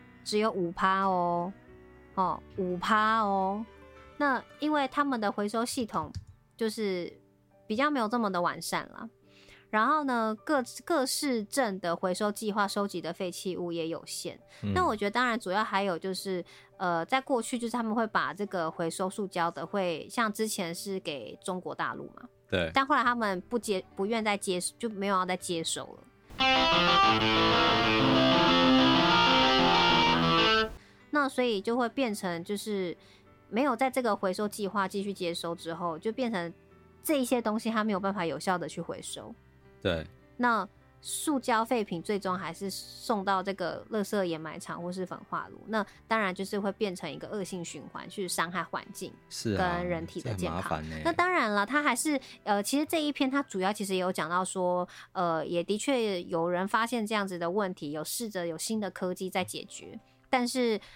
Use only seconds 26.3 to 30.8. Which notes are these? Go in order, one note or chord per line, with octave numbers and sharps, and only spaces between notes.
C4
E4
F3
G4
A2
A2
E3
A#3
A2
A2
C3
E4
F3
C4
C3
E4
F3
A#4
C4
G4
F3
A#4
E2
E2
E3
A3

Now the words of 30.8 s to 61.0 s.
那所以就会变成就是没有在这个回收计划继续接收之后，就变成这一些东西它没有办法有效的去回收。对。那。塑胶废品最终还是送到这个垃圾掩埋场或是焚化炉，那当然就是会变成一个恶性循环，去伤害环境，是跟人体的健康。那当然了，它还是呃，其实这一篇它主要其实也有讲到说，呃，也的确有人发现这样子的问题，有试着有新的科技在解决，但是